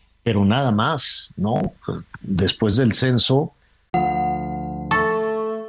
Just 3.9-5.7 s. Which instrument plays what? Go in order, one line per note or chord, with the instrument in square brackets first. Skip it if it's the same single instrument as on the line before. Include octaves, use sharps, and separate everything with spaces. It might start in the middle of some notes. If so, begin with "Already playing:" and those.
[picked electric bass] D2 F3 [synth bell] F#5
[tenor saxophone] A3 [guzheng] A4 [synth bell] C#6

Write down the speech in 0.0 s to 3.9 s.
pero nada más, ¿no? Después del censo,